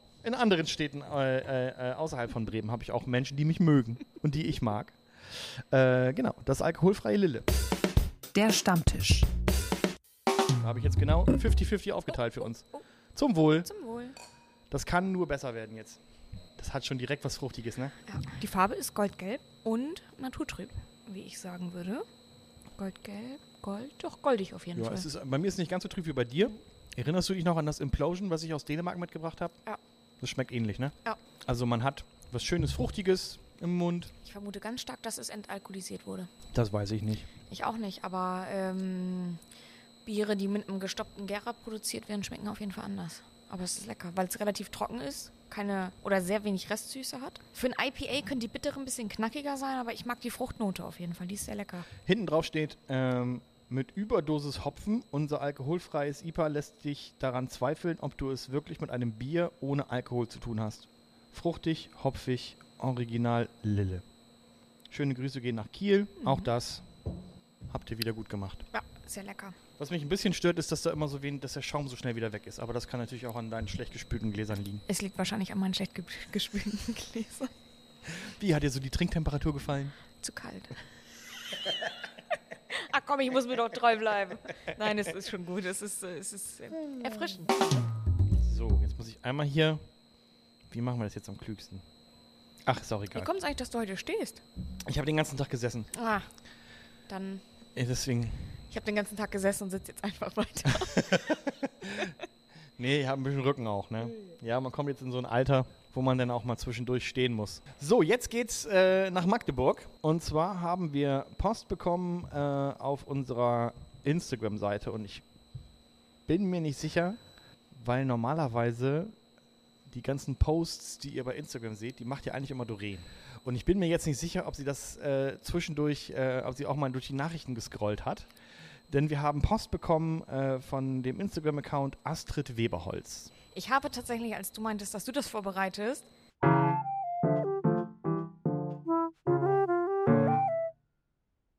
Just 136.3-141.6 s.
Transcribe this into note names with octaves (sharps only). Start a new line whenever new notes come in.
C#3 E3 A#5
A5
G5
F5
D3 F3 E5
G4
F3 A3 F4
E3 G3
D3 F3
E4
C#3 F4
F4
G4
F4
G4
A#2 D3 C#5
G5
E5